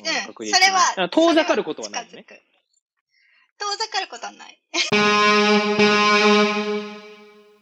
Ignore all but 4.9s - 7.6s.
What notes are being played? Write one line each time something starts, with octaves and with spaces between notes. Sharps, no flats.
G#3
G#3